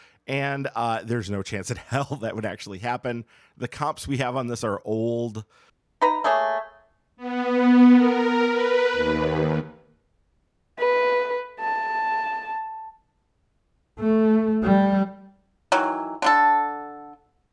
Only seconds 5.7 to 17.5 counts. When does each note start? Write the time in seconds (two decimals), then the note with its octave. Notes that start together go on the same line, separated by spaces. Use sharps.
6.02 D#4 B4 A#5
6.24 A3 A#3 G#4 C#5
7.17 B3
7.95 A#4
8.46 B4
8.93 D#2
10.79 B4
11.60 A5
13.99 A3
14.63 G3
15.72 D#3 E3 F#3
16.22 D3 D4 A4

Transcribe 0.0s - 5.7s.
And uh, there's no chance in hell that would actually happen. The comps we have on this are old